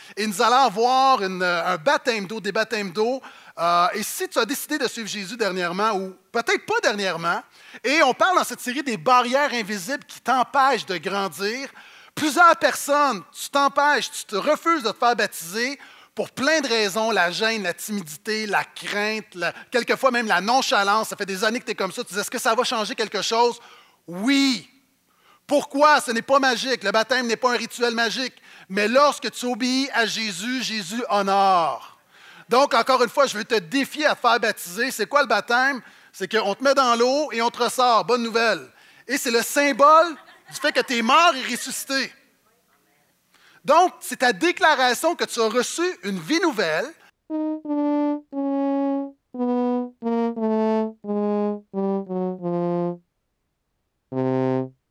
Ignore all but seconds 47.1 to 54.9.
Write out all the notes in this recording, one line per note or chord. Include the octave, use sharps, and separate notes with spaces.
D#4
D4
C#4
B3
A#3
A3
G#3
G3
F#3
F3
C3